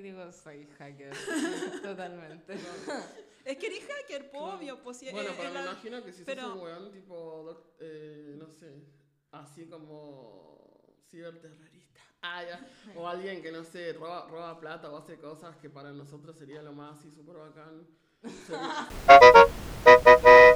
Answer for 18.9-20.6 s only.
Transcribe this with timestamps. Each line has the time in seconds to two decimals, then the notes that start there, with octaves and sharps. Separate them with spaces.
19.09 C#5 F5
19.22 B4 D#5
19.35 A#4 C#5
19.87 B4 D#5
20.06 B4 D#5
20.25 B4 D#5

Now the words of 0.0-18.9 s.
digo, soy hacker. Totalmente. Es que eres hacker, po, obvio. Pues, si- Bueno, pero me la- imagino que si pero- sos un weón tipo, doc- eh, no sé, así como ciberterrorista. Ah, ya. O alguien que, no sé, roba, roba plata o hace cosas que para nosotros sería lo más así súper bacán. Sería,